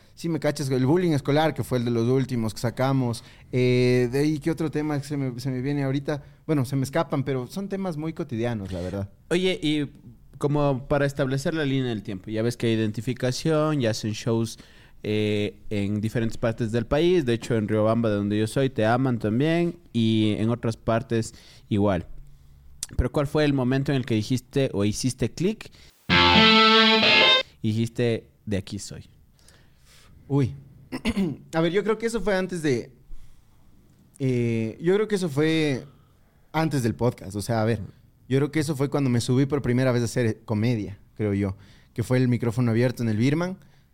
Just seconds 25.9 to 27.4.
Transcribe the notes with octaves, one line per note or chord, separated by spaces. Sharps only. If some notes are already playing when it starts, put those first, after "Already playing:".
F2
A3
A4 D#5
C5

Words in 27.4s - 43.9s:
y dijiste, de aquí soy? Uy. A ver, yo creo que eso fue antes de. eh, yo creo que eso fue antes del podcast. O sea, a ver, yo creo que eso fue cuando me subí por primera vez a hacer comedia, creo yo. Que fue el micrófono abierto en el Birman.